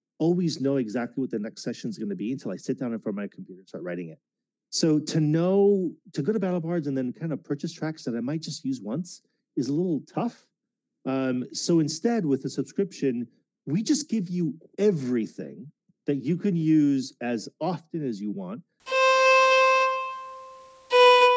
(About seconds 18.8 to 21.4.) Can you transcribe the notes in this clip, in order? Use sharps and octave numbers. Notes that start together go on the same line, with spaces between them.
C5
B4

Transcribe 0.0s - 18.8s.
always know exactly what the next session is going to be until I sit down in front of my computer and start writing it. So to know to go to battle BattleBards and then kind of purchase tracks that I might just use once is a little tough. Um, so instead, with a subscription, we just give you everything that you can use as often as you want.